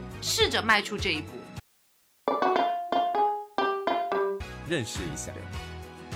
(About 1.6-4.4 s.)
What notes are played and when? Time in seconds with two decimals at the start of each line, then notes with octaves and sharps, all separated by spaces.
2.28 D5
2.42 F#4
2.56 F4
2.92 F4
3.15 G#4
3.58 G4
3.87 F4
4.12 G3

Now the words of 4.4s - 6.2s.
认识一下。